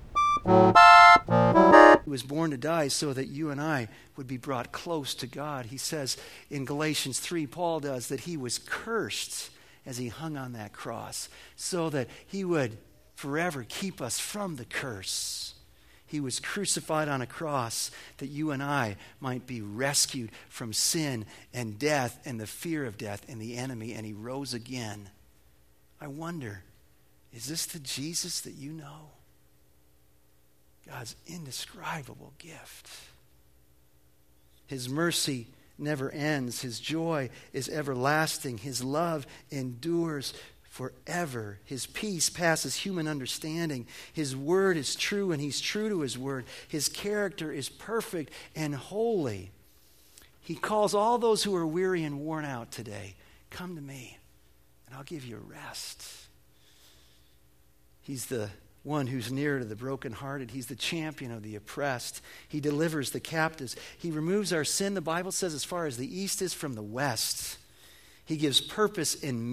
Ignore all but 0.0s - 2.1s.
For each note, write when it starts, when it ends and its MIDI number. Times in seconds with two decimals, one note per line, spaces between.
0.16 0.36 86
0.46 0.70 45
0.46 0.70 54
0.76 1.15 77
0.76 1.15 81
0.76 1.15 84
0.76 1.15 88
1.29 1.51 46
1.29 1.51 53
1.54 1.70 54
1.54 1.70 55
1.54 1.70 64
1.72 1.94 63
1.72 1.94 65
1.72 1.94 68
1.72 1.94 73
1.72 1.94 74
1.72 1.94 82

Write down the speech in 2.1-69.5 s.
was born to die so that you and I would be brought close to God. He says in Galatians 3, Paul does, that he was cursed as he hung on that cross so that he would forever keep us from the curse. He was crucified on a cross that you and I might be rescued from sin and death and the fear of death and the enemy, and he rose again. I wonder, is this the Jesus that you know? God's indescribable gift. His mercy never ends. His joy is everlasting. His love endures forever. His peace passes human understanding. His word is true, and he's true to his word. His character is perfect and holy. He calls all those who are weary and worn out today come to me, and I'll give you rest. He's the one who's near to the brokenhearted. He's the champion of the oppressed. He delivers the captives. He removes our sin, the Bible says, as far as the east is from the west. He gives purpose and